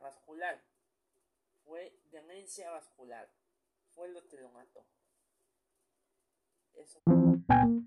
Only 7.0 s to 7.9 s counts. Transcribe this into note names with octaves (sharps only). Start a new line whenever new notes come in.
E3 F3 C4
C#2 A#2 B3 G5 G#5
A#3